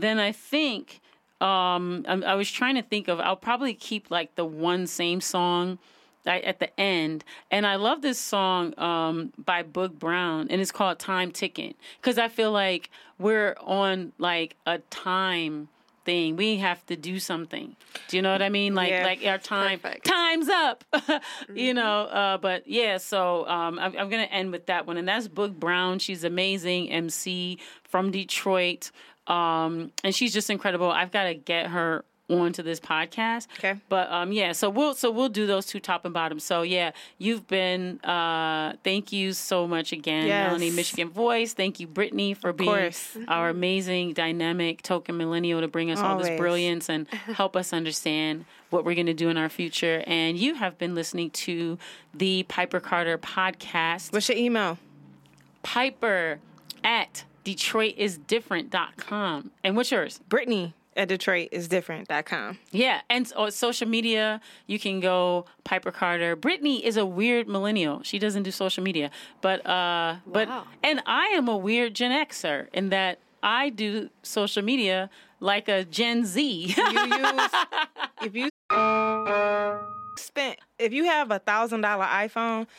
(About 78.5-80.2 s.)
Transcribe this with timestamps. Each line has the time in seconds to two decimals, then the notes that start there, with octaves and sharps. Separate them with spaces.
78.70 A3 D#6
79.25 G#3